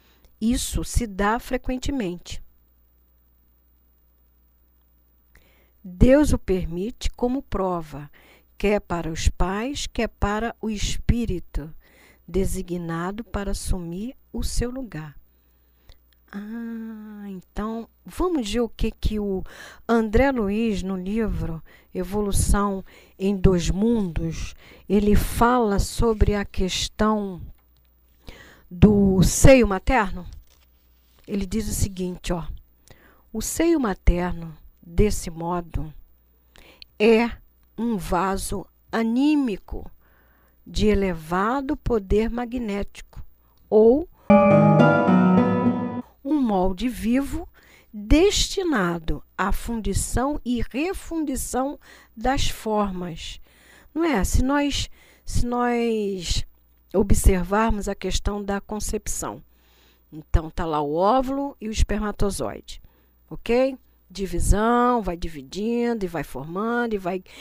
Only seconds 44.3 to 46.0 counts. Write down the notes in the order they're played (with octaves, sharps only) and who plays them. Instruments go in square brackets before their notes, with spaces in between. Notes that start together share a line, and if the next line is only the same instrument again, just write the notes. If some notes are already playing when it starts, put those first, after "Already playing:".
Already playing: [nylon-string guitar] G#3 D5
D#3
B3 F5
F#3
B3
B3